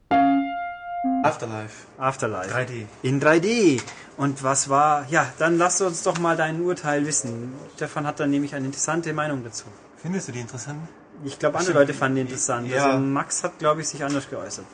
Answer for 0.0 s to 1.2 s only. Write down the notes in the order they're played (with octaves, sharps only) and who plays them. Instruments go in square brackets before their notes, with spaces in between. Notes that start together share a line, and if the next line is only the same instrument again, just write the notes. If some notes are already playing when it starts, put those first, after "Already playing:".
[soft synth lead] C#4 [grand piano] F5
[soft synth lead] C4